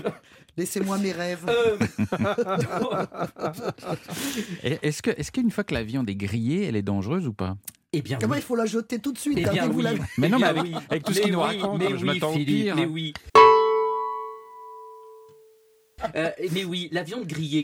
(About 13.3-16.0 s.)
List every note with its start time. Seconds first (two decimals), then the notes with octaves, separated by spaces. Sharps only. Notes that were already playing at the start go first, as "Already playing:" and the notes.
13.35 A4 B5 C#6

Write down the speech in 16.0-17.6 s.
Euh, mais oui, la viande grillée.